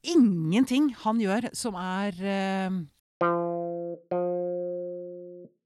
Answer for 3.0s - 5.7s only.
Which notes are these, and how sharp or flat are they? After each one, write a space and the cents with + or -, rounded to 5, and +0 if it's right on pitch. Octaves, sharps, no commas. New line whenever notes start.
F3 -30
F3 +25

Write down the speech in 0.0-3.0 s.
ingenting han gjør som er eh,